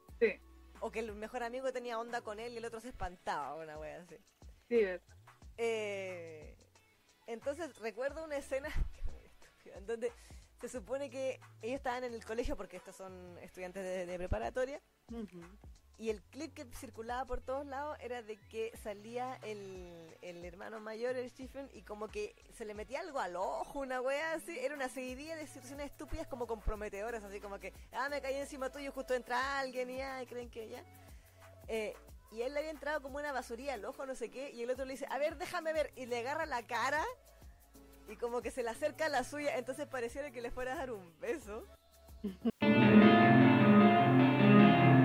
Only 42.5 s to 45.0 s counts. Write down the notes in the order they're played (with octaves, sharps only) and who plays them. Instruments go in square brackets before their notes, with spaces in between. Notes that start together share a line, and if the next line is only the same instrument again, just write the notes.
[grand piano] A2 [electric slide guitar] D4
[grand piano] B2
[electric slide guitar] G#3
[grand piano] A2
[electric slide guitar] F4
C3
D4
G#3
F4
C3
D4
[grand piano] C3 [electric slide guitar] G#3
[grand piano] E3
[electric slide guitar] F4
[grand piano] E3
[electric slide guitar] C3
[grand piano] D3